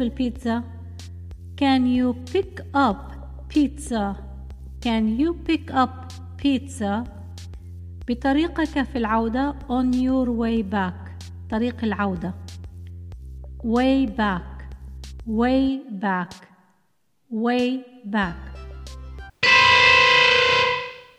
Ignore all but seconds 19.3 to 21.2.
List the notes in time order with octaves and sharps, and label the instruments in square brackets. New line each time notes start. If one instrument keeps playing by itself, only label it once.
[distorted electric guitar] B4 C5